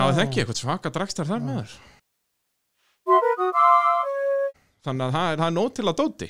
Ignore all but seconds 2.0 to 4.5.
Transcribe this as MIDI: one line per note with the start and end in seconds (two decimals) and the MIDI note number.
3.07 3.17 66
3.07 3.17 76
3.07 3.17 84
3.21 3.32 70
3.21 3.32 71
3.37 3.49 66
3.37 3.49 87
3.53 4.01 77
3.53 4.01 84
3.53 4.01 86
3.53 4.01 88
4.04 4.46 73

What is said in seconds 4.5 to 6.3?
þannig að það er, er nót til að dóti.